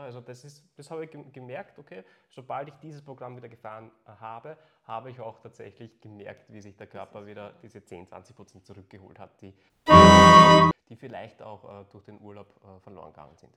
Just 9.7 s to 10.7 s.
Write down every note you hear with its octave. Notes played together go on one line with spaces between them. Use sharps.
F2 E3 G3 D#4 B5 C#6